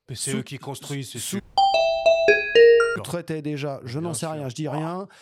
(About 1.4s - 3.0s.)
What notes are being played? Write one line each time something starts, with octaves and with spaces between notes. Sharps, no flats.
G5
E5
E5
G#4
A#4
F6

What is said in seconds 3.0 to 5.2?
sous-traitaient déjà. Je n'en sais rien, je dis rien,